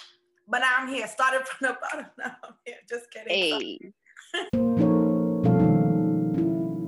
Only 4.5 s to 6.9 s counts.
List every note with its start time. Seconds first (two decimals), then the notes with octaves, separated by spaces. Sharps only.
4.53 A#3 C5
4.77 F3 C#4 D#4 A4 A#4 C#5
5.43 B2 F3 G3 C#4 A4 F5
5.60 D#3 G#3 D#4
6.34 C#4 E4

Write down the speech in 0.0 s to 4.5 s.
but now i'm here. Started from the bottom. Now i'm here. Just kidding. Hey.